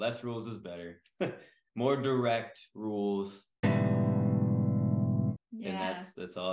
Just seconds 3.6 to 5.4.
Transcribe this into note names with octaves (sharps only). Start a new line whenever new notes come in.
G#2 B2 D3 E3 G3 A3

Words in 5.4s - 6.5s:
Yeah. And that's that's all